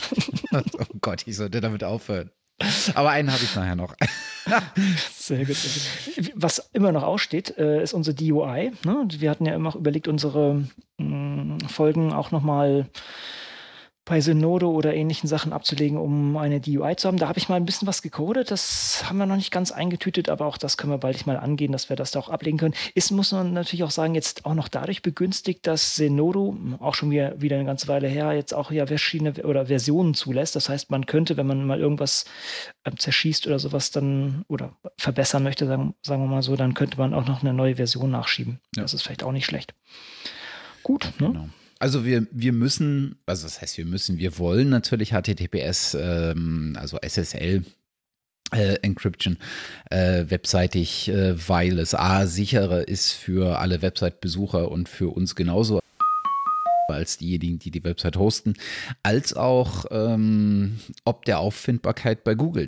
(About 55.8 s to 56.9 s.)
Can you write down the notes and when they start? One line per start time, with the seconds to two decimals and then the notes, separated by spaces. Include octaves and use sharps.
56.00 D#6
56.25 C#6
56.46 D#6
56.66 F5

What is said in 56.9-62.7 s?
als diejenigen, die die Website hosten, als auch ähm, ob der Auffindbarkeit bei Google.